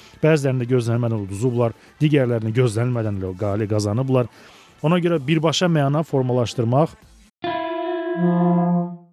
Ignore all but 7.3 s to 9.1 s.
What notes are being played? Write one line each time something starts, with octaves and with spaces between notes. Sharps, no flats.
E4 F4
F3